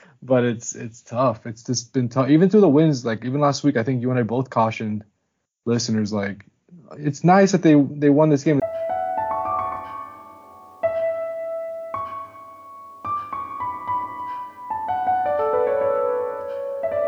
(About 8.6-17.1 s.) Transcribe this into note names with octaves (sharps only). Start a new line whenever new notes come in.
E5
F#5
A5
C#6
D6
C#6
C#6
E5
C#6
D6
C#6
B5
B5
A5
F#5
F#5
D5
A4
B4
C#5
C#5
E5
D5